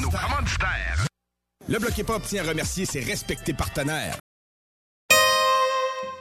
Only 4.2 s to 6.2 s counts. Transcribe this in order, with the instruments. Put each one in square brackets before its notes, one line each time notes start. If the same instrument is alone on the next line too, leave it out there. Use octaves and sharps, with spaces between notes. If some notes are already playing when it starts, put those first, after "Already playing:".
[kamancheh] C5 [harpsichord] D#5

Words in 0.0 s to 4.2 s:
nos commanditaires. Le Bloc Hip Hop tient à remercier ses respectés partenaires.